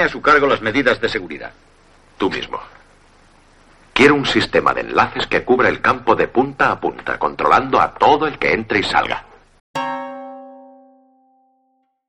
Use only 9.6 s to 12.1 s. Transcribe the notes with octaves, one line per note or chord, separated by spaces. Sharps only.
C4 C#5 A#5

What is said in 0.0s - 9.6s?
a su cargo las medidas de seguridad? Tú mismo. Quiero un sistema de enlaces que cubra el campo de punta a punta, controlando a todo el que entre y salga.